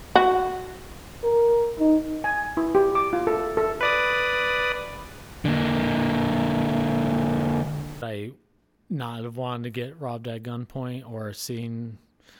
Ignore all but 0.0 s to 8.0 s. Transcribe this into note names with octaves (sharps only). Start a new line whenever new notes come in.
F#4
A#4
D#4
G#5
E4
G4
D6
F4
A4
A4
B4 D5 D#6
D3 A#3